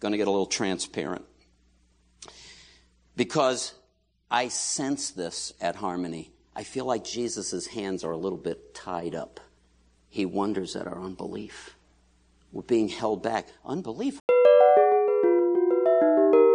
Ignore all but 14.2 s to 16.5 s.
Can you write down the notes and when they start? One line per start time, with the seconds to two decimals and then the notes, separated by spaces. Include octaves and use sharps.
14.29 B4
14.45 D5
14.60 F#5
14.77 G#4
14.92 G#4
15.08 B4
15.23 F4
15.39 F4
15.55 F#4
15.71 B4
15.86 E5
16.01 D#4
16.17 G4
16.33 A#4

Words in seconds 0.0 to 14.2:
Going to get a little transparent. Because I sense this at Harmony. I feel like Jesus' hands are a little bit tied up. He wonders at our unbelief. We're being held back. Unbelief?